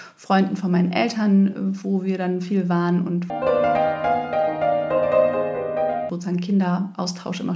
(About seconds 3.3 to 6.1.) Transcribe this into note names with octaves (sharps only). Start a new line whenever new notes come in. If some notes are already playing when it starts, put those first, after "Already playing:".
Already playing: D#3 D5 F5 G5
C5
B4 D5
D#3 F5
D#5 G5
B3 F5 G#5
D#5 G5
D#3
D5 F5
D#3 C5 D#5
D5
C5 D#5
D#3 G#4 C5
G4 B4
B3 D#5 G5
F5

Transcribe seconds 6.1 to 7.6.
wo dann Kinderaustausch immer